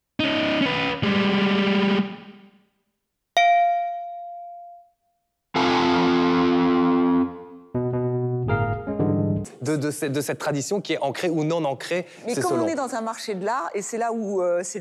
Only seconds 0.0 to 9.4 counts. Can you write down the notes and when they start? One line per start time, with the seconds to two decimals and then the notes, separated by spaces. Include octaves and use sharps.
0.20 C#4 D#4
0.62 C#4 B4
1.03 G3 G#3
3.37 F5 D7
5.56 C4 F4 A4 G#5 A5
7.75 B2
7.93 B2
8.46 G1 A2 G#4 A#4 F5
8.87 G#3 C#4
8.99 G#2 D3 E3 G3 G#3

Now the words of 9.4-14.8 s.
de, de, cette tradition qui est ancrée ou non ancrée. Mais comme on est dans un marché de l'art, et c'est là où euh, c'est